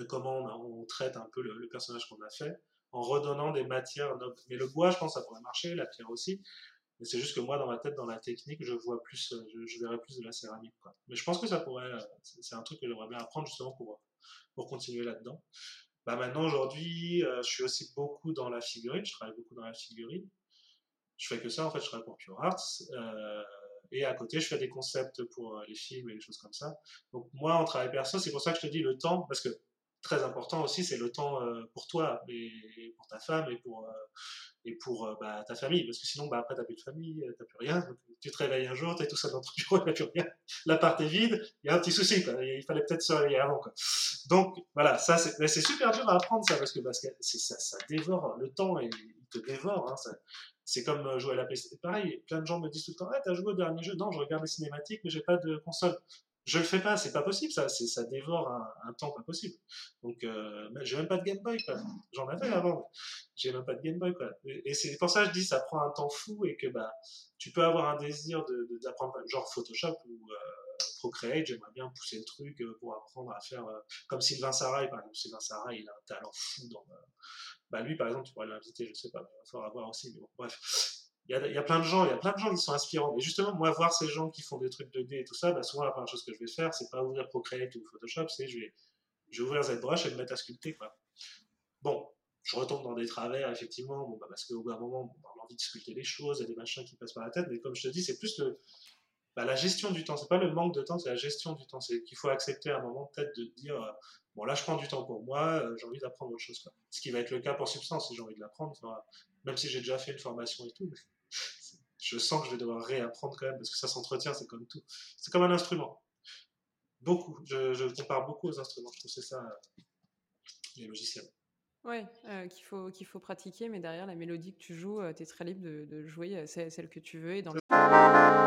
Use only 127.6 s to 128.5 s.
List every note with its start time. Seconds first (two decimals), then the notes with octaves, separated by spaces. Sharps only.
127.71 D3 G#3 C4 D4 F4
127.91 D#4 G4
128.13 D4 F4